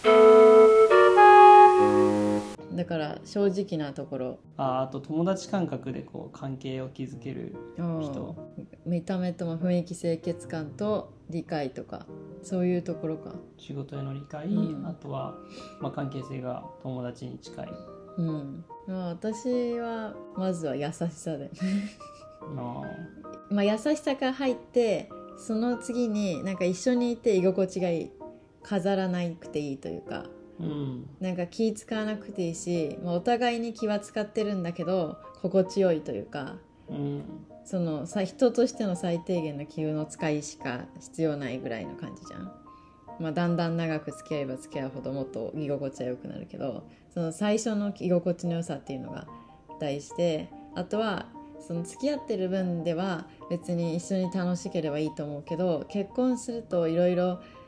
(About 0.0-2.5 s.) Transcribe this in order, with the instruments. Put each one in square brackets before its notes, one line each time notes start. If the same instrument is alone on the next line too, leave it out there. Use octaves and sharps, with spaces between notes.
[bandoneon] A3 B3 [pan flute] A4
[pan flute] F#4 [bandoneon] A#4 D5
[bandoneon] G#4 G#5
G#2